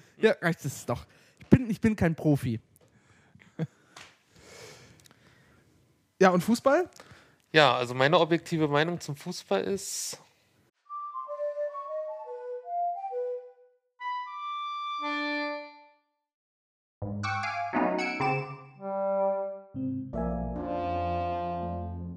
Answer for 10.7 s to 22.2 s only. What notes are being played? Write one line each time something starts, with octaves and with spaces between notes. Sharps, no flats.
D6
C6
D5
C#6
D#5
A5
B4
F5
G5
B4
B5
D6
D4
G#2
G5 C#6 D6 E6 F#6
F5 G#5 D6
F#3 A3 B3 C#4 D#4
F#5 E6 G#6 C#7 D7
C#3 C4 D6 E7
G3
G#2 C3 C4
B1 F3 A#3 A4 D5 E5 G#5
F2 F3 C#4 D4
A3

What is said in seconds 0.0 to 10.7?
Ja, das ist doch. Ich bin, ich bin kein Profi. Ja, und Fußball? Ja, also meine objektive Meinung zum Fußball ist